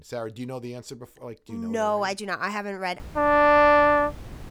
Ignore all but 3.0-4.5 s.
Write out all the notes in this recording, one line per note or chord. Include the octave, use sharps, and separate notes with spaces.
D4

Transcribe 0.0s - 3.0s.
Sarah, do you know the answer before? Like, do you know? No, I do not. I haven't read.